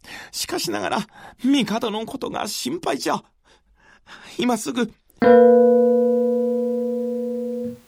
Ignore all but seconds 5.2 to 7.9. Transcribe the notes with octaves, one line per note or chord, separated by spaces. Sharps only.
A#3 B4